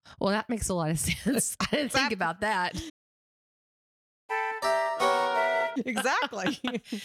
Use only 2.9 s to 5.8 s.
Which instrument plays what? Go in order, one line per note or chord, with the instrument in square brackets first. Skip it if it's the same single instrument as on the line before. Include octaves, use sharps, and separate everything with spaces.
[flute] A4 [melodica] G5 A5 B5
[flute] G4 [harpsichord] D5 E5 [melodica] A#5
[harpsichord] B3 G4 C#5 [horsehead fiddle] A#4 [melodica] F#5 [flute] C#6
[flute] E5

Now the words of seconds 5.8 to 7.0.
Exactly.